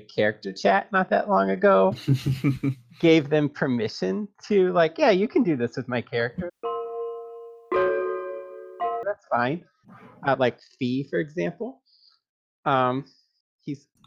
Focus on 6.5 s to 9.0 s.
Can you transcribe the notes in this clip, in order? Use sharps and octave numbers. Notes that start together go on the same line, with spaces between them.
A#4 F5 C6
F#4 A4 C#5
A#4 F5 C6